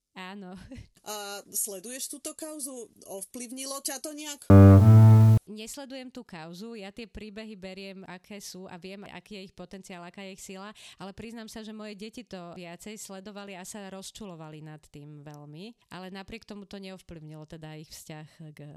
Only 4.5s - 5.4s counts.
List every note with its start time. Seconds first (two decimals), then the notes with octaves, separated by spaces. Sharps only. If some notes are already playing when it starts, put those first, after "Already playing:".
Already playing: G2
4.81 A2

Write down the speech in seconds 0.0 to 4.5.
Áno. A sleduješ túto kauzu? Ovplyvnilo ťa to nejak?